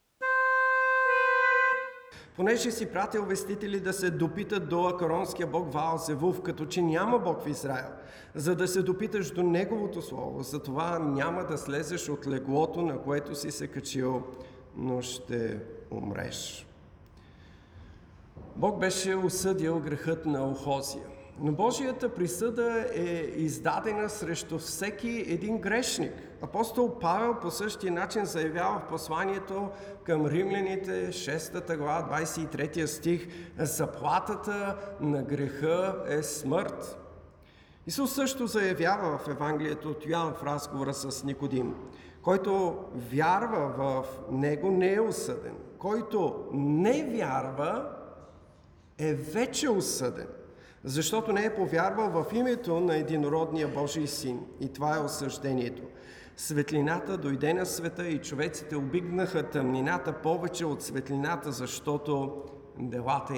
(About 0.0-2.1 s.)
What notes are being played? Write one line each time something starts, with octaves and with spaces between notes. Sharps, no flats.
C5
B4